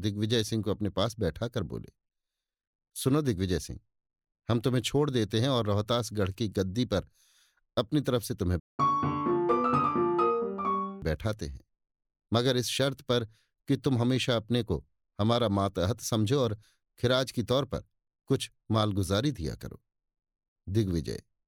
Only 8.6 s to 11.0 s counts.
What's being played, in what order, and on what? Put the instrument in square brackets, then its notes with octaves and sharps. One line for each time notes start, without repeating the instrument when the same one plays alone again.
[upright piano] D3 C#6
D3
F3
B3 D6
E6
D3 D#6
D6
F3
A#3 D#6
G3
D6
G3 C#6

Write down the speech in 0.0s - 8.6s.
दिग्विजय सिंह को अपने पास बैठा कर बोले, सुनो दिग्विजय सिंह, हम तुम्हें छोड़ देते हैं और रोहतासगढ़ की गद्दी पर अपनी तरफ़ से तुम्हें